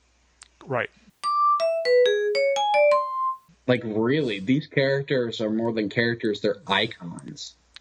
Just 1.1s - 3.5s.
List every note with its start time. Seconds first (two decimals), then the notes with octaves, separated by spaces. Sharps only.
1.24 D6
1.60 E5
1.85 B4
2.06 G#4
2.35 C#5
2.56 G#5
2.74 D5
2.92 C6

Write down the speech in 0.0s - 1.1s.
Right.